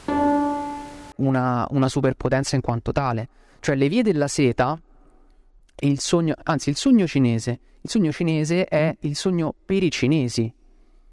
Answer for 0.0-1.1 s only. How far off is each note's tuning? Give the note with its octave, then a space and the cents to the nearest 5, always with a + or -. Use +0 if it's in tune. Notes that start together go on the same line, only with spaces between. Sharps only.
D4 -25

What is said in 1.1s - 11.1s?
una, una superpotenza in quanto tale. Cioè le vie della seta, il sogno, anzi il sogno cinese, il sogno cinese è il sogno per i cinesi,